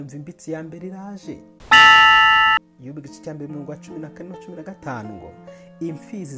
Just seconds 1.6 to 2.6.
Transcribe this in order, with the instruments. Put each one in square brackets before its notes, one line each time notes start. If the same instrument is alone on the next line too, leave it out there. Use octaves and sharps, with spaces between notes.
[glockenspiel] A5 E6 A6 B6 F7 F#7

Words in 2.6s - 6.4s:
Yobu igice cya mbere mirongo cumi na kane na cumi na gatanu ngo imfizi